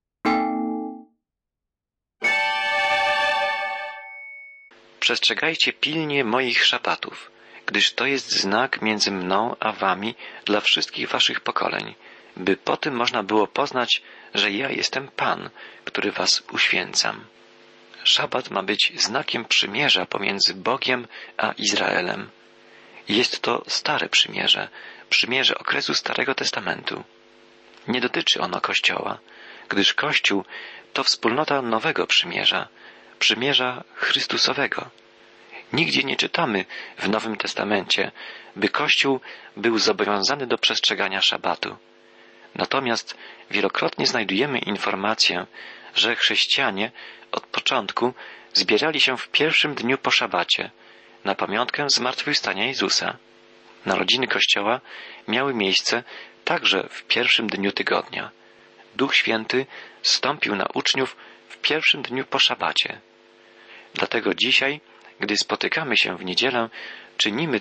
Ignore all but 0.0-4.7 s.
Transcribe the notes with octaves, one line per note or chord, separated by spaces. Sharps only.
A#3 C4 D#4 A4 G5 G#5
D5 G5 A5 C#7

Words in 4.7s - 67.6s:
przestrzegajcie pilnie moich szabatów, gdyż to jest znak między mną a wami dla wszystkich waszych pokoleń, by po tym można było poznać, że ja jestem Pan, który was uświęcam. Szabat ma być znakiem przymierza pomiędzy Bogiem a Izraelem. Jest to stare przymierze, przymierze okresu Starego Testamentu. Nie dotyczy ono Kościoła, gdyż Kościół to wspólnota nowego przymierza, przymierza Chrystusowego. Nigdzie nie czytamy w Nowym Testamencie, by Kościół był zobowiązany do przestrzegania szabatu. Natomiast wielokrotnie znajdujemy informację, że chrześcijanie od początku zbierali się w pierwszym dniu po szabacie na pamiątkę zmartwychwstania Jezusa. Narodziny Kościoła miały miejsce także w pierwszym dniu tygodnia. Duch Święty stąpił na uczniów w pierwszym dniu po szabacie. Dlatego dzisiaj, gdy spotykamy się w niedzielę, czynimy